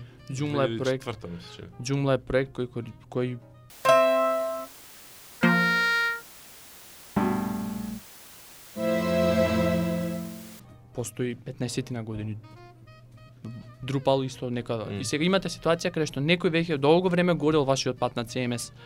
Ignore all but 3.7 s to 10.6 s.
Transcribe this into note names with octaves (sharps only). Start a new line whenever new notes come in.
C4 E5
F3 A#3 A#4 C5
A#1 G2 B2 G3 A3
F2 A2 F3 E4 C5 E5